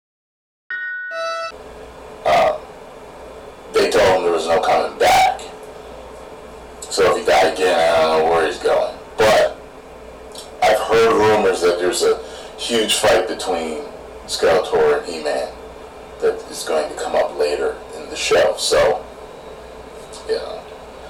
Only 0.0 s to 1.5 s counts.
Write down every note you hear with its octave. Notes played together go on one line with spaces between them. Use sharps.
F#6 A#6
E5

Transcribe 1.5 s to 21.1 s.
uh, they told him there was no coming back. So if he died again, I don't know where he's going. But I've heard rumors that there's a huge fight between Skeletor and He-Man that is going to come up later in the show. So, know.